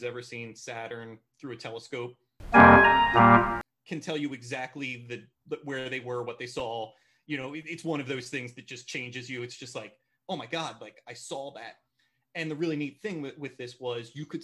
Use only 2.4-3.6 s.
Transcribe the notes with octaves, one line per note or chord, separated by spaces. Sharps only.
F2 C3 G3 A#3 G#5
A#5
A#2 G3 A#3